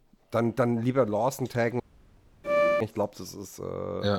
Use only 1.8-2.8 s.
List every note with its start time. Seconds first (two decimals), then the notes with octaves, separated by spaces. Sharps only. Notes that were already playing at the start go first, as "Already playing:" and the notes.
2.47 D5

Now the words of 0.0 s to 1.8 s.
dann, dann lieber Lawson taggen.